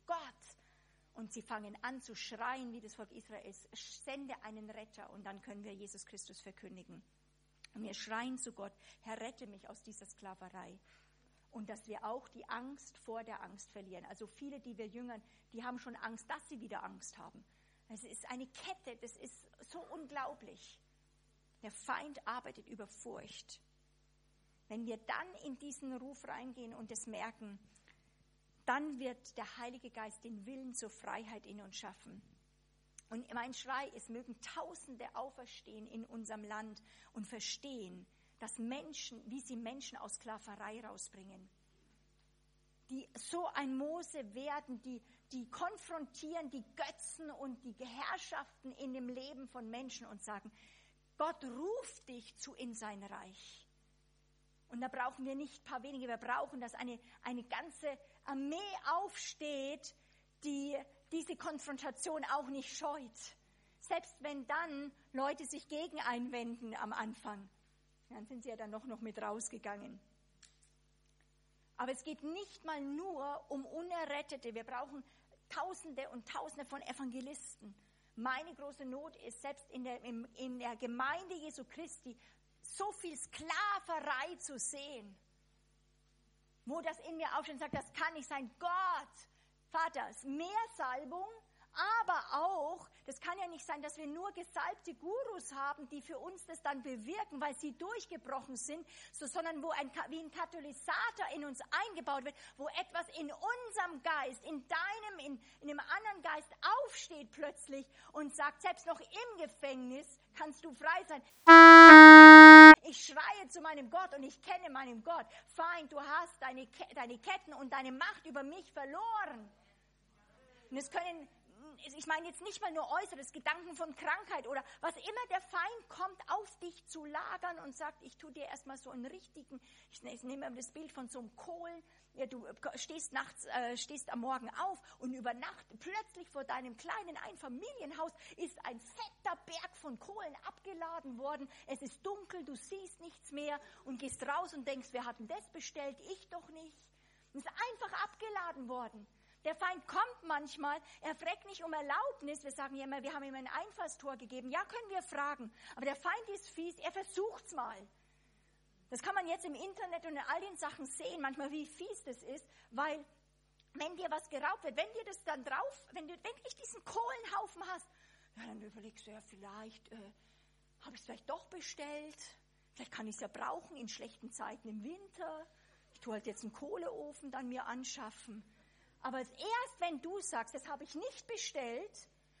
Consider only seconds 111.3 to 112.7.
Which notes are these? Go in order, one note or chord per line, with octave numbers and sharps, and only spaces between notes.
E4
D#4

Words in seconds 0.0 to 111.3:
Gott, und sie fangen an zu schreien, wie das Volk Israels, sende einen Retter und dann können wir Jesus Christus verkündigen. Und wir schreien zu Gott, Herr, rette mich aus dieser Sklaverei. Und dass wir auch die Angst vor der Angst verlieren. Also viele, die wir jüngern, die haben schon Angst, dass sie wieder Angst haben. Es ist eine Kette, das ist so unglaublich. Der Feind arbeitet über Furcht. Wenn wir dann in diesen Ruf reingehen und es merken, dann wird der Heilige Geist den Willen zur Freiheit in uns schaffen. Und mein Schrei ist, mögen Tausende auferstehen in unserem Land und verstehen, dass Menschen, wie sie Menschen aus Sklaverei rausbringen. die so ein Mose werden, die, die konfrontieren die Götzen und die Herrschaften in dem Leben von Menschen und sagen, Gott ruft dich zu in sein Reich. Und da brauchen wir nicht ein paar wenige, wir brauchen, dass eine, eine ganze Armee aufsteht, die diese Konfrontation auch nicht scheut. Selbst wenn dann Leute sich gegen einwenden am Anfang, dann sind sie ja dann noch, noch mit rausgegangen. Aber es geht nicht mal nur um Unerrettete. Wir brauchen Tausende und Tausende von Evangelisten. Meine große Not ist, selbst in der, in der Gemeinde Jesu Christi so viel Sklaverei zu sehen, wo das in mir aufsteht und sagt, das kann nicht sein. Gott, Vater, mehr Salbung, aber auch, das kann ja nicht sein, dass wir nur gesalbte Gurus haben, die für uns das dann bewirken, weil sie durchgebrochen sind, so, sondern wo ein, wie ein Katalysator in uns eingebaut wird, wo etwas in unserem Geist, in deinem, in, in dem anderen Geist aufsteht plötzlich und sagt, selbst noch im Gefängnis kannst du frei sein.